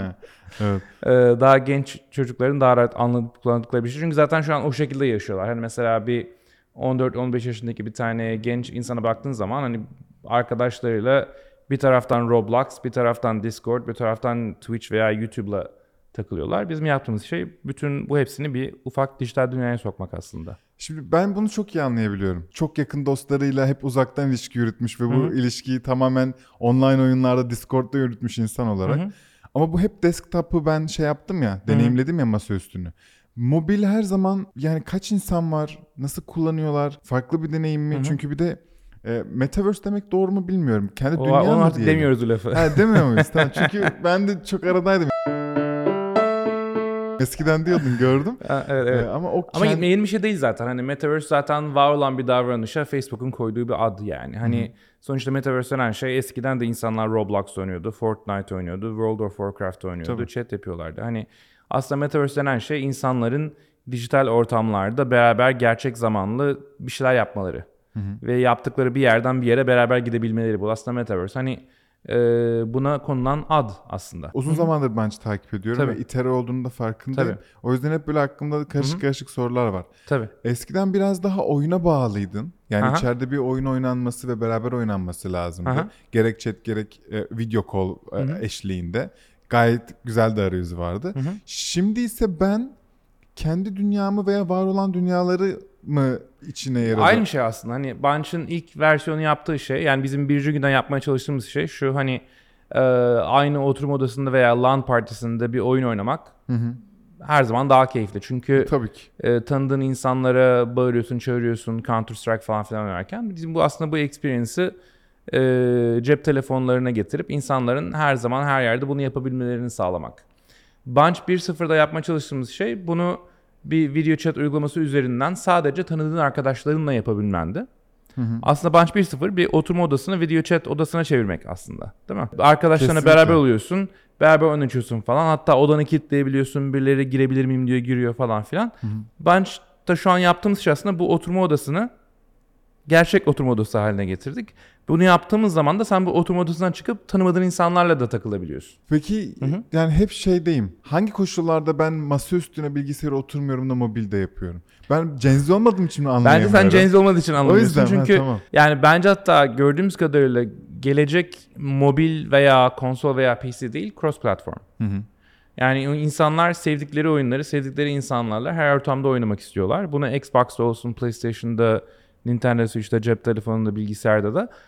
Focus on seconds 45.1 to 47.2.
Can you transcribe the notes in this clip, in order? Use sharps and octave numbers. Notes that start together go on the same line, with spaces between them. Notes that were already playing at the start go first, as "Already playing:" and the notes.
Already playing: E5
D3
D3
G3
A3 E5
A3
A3